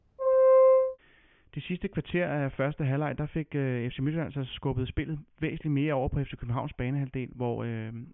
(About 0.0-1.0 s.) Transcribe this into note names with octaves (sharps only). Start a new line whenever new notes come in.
C5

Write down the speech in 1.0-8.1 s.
Det sidste kvarter af første halvleg, der fik øh, FC Midtjylland så skubbet spillet væsentligt mere over på FC Københavns banehalvdel, hvor øh,